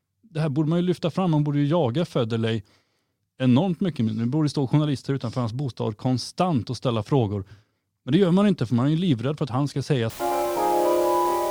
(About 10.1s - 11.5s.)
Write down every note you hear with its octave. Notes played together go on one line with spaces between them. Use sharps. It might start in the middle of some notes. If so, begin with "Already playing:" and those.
C#4 F4 D5 F5
C5 F#5 G5 E6
F3 A#3 D#4 G#4
B4 D5
G4 C#5 D#5 F#5